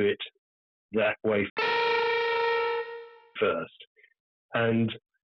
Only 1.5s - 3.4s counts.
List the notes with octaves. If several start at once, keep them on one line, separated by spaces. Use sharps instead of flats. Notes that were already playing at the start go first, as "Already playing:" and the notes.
A4 A#4